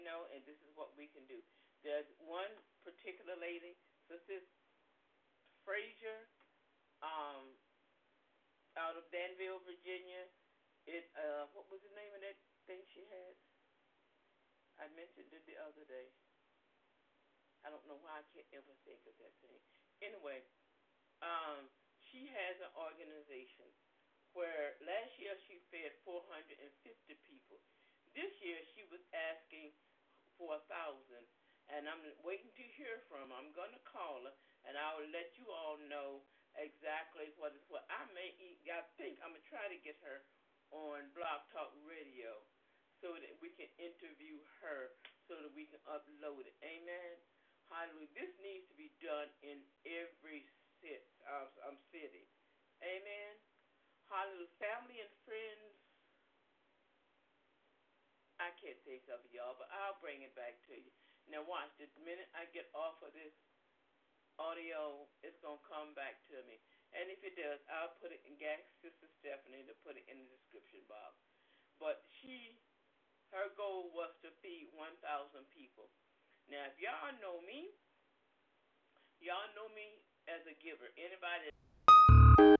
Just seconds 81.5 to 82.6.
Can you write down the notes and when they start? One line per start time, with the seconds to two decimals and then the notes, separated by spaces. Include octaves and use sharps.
81.88 D#6
82.09 D2 A2
82.38 D#4 G#4 G5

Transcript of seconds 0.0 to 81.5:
know, and this is what we can do. There's one particular lady, Sister Frazier, um, out of Danville, Virginia. It uh, what was the name of that thing she had? I mentioned it the other day. I don't know why I can't ever think of that thing. Anyway, um, she has an organization where last year she fed 450 people. This year she was asking for a thousand, and I'm waiting to hear from her. I'm gonna call her, and I will let you all know exactly what is what. I may, eat, I think I'm gonna try to get her on Blog Talk Radio so that we can interview her, so that we can upload it. Amen. Hallelujah. This needs to be done in every city. Uh, um, city. Amen. Hallelujah. Family and friends. I can't think of y'all, but I'll bring it back to you. Now, watch. The minute I get off of this audio it's going to come back to me. And if it does, I'll put it in Gas Sister Stephanie to put it in the description box. But she, her goal was to feed 1,000 people. Now, if y'all know me, y'all know me as a giver. Anybody